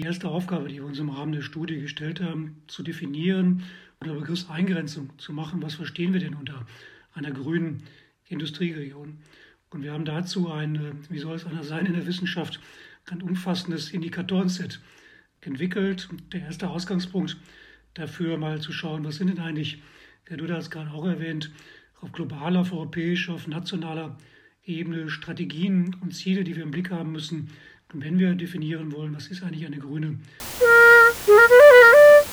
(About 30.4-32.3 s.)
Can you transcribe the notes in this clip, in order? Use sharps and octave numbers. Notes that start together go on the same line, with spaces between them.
B4
A#4
G#4
A#4
B4
D5
B4
A#4
D5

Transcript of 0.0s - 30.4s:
erste Aufgabe, die wir uns im Rahmen der Studie gestellt haben, zu definieren oder Begriffseingrenzung zu machen. Was verstehen wir denn unter einer grünen Industrieregion? Und wir haben dazu ein, wie soll es einer sein in der Wissenschaft, ein umfassendes Indikatorenset entwickelt. Der erste Ausgangspunkt dafür mal zu schauen, was sind denn eigentlich, der du das gerade auch erwähnt, auf globaler, auf europäischer, auf nationaler Ebene Strategien und Ziele, die wir im Blick haben müssen, wenn wir definieren wollen, was ist eigentlich eine grüne